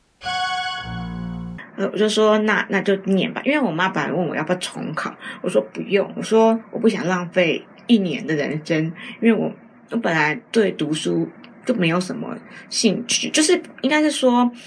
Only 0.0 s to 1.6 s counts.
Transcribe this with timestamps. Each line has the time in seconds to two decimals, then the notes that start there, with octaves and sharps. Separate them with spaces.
0.23 F#5 C#6 F#6 G#6
0.82 A#1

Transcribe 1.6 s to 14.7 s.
呃，我就说那那就念吧，因为我妈本来问我要不要重考，我说不用，我说我不想浪费一年的人生，因为我我本来对读书。就没有什么兴趣，就是应该是说，